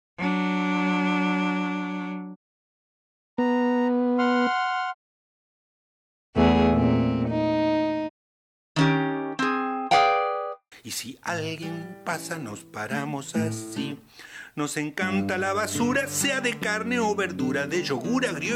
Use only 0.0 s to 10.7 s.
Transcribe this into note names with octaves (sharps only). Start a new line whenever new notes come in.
F#3 D4
B3 A#5
F#5 C6 F6
E2 A3 G#4
A#2 C4
D#4
D#3 C#4 G4
C4 G#4
G#4 B4 D5 F5 G5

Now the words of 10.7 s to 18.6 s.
y si alguien pasa nos paramos así. Nos encanta la basura, sea de carne o verdura, de yogur agrio